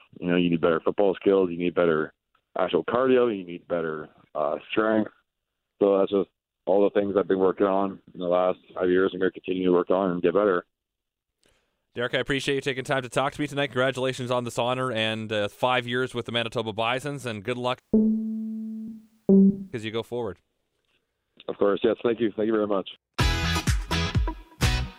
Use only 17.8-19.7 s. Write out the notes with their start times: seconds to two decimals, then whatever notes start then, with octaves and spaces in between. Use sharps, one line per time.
17.93 A3
19.29 G3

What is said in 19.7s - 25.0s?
as you go forward. Of course, yes. Thank you. Thank you very much.